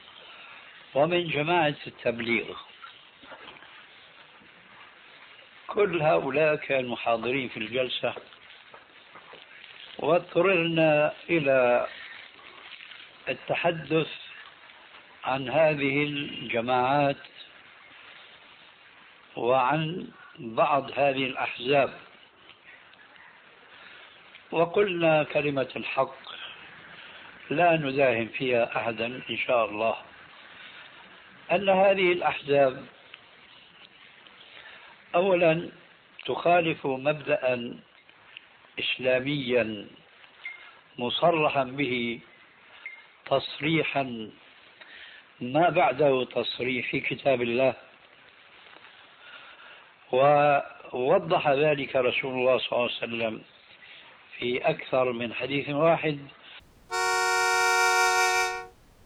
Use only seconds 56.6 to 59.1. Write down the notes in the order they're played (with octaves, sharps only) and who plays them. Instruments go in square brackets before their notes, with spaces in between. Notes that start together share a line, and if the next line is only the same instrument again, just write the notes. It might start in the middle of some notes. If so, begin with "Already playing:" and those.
[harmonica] F#4 A#4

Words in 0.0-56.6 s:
ومن جماعة التبليغ. كل هؤلاء كانوا حاضرين في الجلسة. واضطررنا إلى التحدث عن هذه الجماعات وعن بعض هذه الأحزاب. وقلنا كلمة الحق لا نداهم فيها أحدا إن شاء الله. أن هذه الأحزاب أولا تخالف مبدأ إسلاميا مصرحا به تصريحا ما بعده تصريح في كتاب الله. ووضح ذلك رسول الله صلى الله عليه وسلم في أكثر من حديث واحد